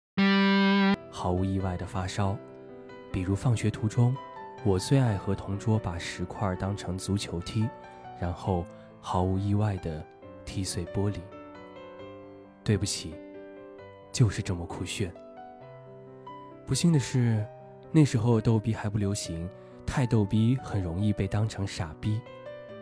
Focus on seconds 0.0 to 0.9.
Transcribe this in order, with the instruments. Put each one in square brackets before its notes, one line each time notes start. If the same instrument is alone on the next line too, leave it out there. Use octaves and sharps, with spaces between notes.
[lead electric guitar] G3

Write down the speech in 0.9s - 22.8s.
毫无意外的发烧；比如放学途中，我最爱和同桌把石块当成足球踢，然后毫无意外的踢碎玻璃。对不起，就是这么酷炫。不幸的是，那时候逗逼还不流行，太逗逼很容易被当成傻逼。